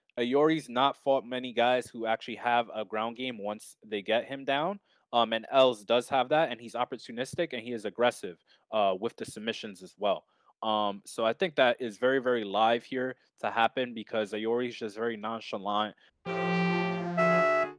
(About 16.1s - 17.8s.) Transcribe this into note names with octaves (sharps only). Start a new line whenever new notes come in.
A2 F3 G4
D3 F#4 G#4 E5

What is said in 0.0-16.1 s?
Ayori's not fought many guys who actually have a ground game once they get him down. Um, and Else does have that, and he's opportunistic and he is aggressive uh, with the submissions as well. Um, so I think that is very, very live here to happen because Ayori is just very nonchalant